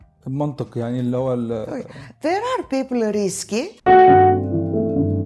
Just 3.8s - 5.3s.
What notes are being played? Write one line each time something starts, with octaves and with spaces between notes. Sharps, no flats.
A3 F#4
G2
C4
E3
A3
G2